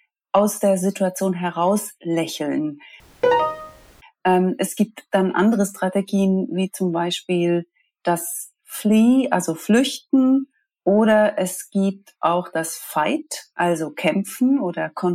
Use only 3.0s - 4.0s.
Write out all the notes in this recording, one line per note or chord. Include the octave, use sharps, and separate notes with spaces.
B4
A#5
D#5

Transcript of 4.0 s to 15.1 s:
Ähm, es gibt dann andere Strategien, wie zum Beispiel das Flee, also Flüchten oder es gibt auch das Fight, also kämpfen oder